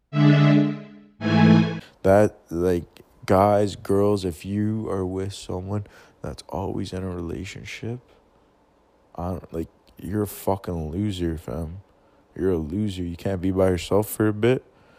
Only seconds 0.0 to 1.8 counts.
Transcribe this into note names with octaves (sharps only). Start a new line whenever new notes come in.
D3 G#3 D4 E5
G#2 E3 A3 G#5